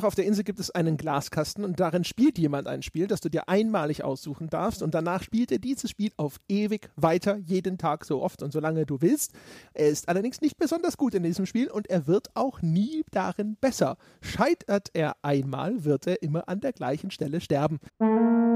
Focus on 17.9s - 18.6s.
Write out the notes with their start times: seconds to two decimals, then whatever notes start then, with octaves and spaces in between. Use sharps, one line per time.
18.00 A3
18.17 A#3